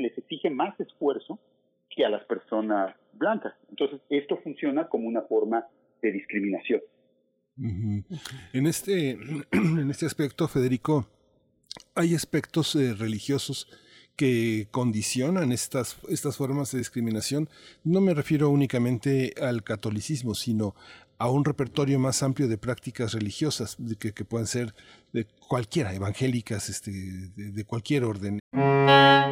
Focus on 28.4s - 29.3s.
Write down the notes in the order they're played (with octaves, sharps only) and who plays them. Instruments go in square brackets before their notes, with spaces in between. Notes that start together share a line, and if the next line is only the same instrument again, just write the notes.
[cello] C#3
[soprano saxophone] C#4